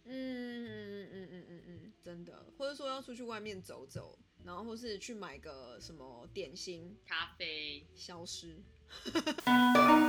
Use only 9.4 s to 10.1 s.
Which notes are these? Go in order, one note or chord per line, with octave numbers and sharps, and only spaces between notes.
B3
D5
D#4